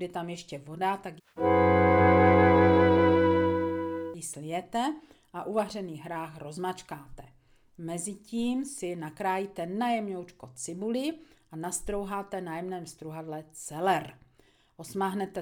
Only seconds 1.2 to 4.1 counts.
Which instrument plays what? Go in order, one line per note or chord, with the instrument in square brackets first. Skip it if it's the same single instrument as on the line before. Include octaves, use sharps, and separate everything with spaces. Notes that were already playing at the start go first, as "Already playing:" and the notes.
[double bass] F#2 [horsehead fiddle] E4 B4 [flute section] G#4 C5 F#5